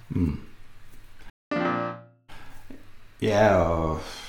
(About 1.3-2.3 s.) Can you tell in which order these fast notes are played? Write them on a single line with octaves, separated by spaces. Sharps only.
D4 F3 C4 A#2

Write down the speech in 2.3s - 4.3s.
Ja, og